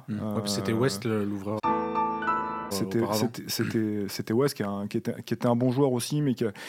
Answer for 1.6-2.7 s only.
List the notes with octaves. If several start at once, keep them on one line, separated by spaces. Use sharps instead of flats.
E2 E3 A3 A5 D6
A5 D6
F#6
B5 E6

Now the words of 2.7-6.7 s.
C'était West qui, un, qui, était, qui, était, un bon joueur aussi, mais qui,